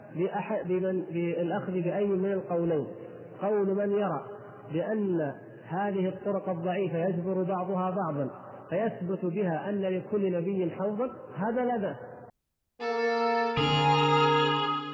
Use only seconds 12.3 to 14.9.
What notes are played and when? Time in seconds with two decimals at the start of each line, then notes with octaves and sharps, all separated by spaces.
12.81 A#3 A4
13.57 D3 C4 D4 G#4 A#4 F6